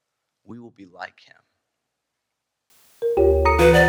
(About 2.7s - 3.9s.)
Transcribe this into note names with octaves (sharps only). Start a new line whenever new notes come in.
A#4
D2 F4 G4 C#5
A4 A#5 D#6 C#7
E3 F4 B4
C5 D5 F#5 A#5